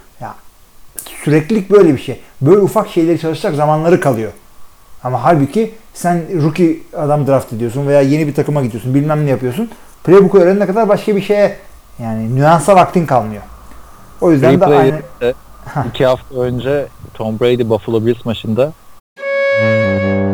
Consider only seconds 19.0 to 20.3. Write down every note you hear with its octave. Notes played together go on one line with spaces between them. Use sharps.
C#5
A2
G2
G2